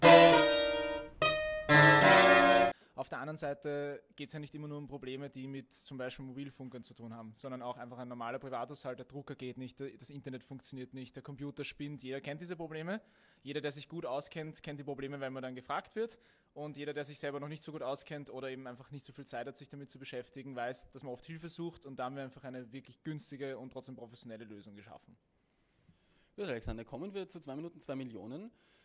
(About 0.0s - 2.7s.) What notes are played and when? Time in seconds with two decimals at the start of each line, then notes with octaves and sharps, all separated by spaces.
0.02 E3 D4 B4
0.32 D#4 A#4
1.22 D#5
1.69 G#2 D3
2.01 F#2 A#2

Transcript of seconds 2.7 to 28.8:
Auf der anderen Seite geht es ja nicht immer nur um Probleme, die mit zum Beispiel Mobilfunkern zu tun haben, sondern auch einfach ein normaler Privathaushalt, der Drucker geht nicht, das Internet funktioniert nicht, der Computer spinnt. Jeder kennt diese Probleme. Jeder, der sich gut auskennt, kennt die Probleme, weil man dann gefragt wird. Und jeder, der sich selber noch nicht so gut auskennt oder eben einfach nicht so viel Zeit hat, sich damit zu beschäftigen, weiß, dass man oft Hilfe sucht. Und da haben wir einfach eine wirklich günstige und trotzdem professionelle Lösung geschaffen. Gut, Alexander, kommen wir zu 2 Minuten 2 Millionen.